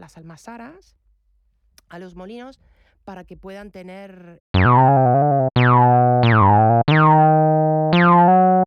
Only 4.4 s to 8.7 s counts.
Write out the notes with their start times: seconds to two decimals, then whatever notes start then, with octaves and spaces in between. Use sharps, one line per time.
4.54 F#2
4.65 B2
4.77 C3
4.88 C#3
4.97 C3
5.05 B2
5.14 C#3
5.22 D3
5.31 C#3
5.39 C3
5.56 B2
6.23 A#2
6.32 A2
6.41 G2
6.49 G#2
6.58 A2
6.70 A#2
6.88 D3
6.91 D#3
7.93 F3
8.28 F#3